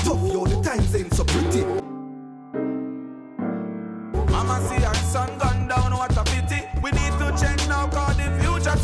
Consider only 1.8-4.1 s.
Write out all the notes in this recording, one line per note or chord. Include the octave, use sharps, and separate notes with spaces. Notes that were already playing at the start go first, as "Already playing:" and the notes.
Already playing: D3 G3 C4 G4
C3 G3 C4 D#4 A4
A2 F#3 A#3 D4